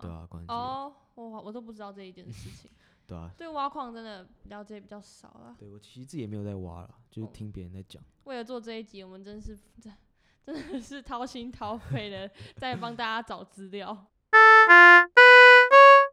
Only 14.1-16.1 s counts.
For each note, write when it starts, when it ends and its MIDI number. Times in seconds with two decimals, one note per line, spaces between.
14.34 14.63 69
14.69 14.98 65
15.17 15.63 71
15.72 16.01 73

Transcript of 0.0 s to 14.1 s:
对啊关机了，哦，我我都不知道这一件事情，对啊，对挖矿真的了解比较少啦。对我其实自己也没有在挖了，就是哦听别人在讲。为了做这一集，我们真是真真的是掏心掏肺的在帮大家找资料。